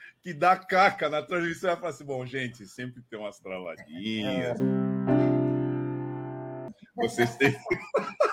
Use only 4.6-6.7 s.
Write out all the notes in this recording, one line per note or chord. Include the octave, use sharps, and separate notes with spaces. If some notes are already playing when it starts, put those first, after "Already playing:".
Already playing: C3 G3 C4
C3 F3 D4